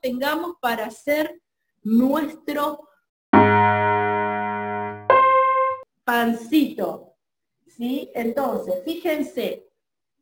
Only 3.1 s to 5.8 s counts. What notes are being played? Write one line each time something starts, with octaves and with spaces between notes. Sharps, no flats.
G#2
C5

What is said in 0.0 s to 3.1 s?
tengamos para hacer nuestro